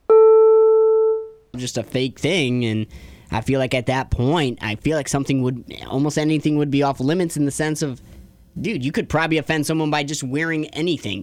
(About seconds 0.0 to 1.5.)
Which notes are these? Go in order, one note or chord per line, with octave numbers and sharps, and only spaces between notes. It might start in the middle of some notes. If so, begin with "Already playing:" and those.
A4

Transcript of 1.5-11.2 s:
just a fake thing, and I feel like at that point, I feel like something would, almost anything would be off limits in the sense of, dude, you could probably offend someone by just wearing anything.